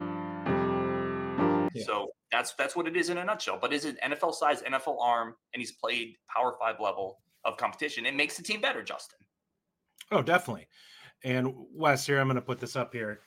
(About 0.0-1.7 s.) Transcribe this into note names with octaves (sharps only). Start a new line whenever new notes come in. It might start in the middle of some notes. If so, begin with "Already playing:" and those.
Already playing: G2 F3 D4
F2 C3 G3
G2 F3 D4 G4 A#4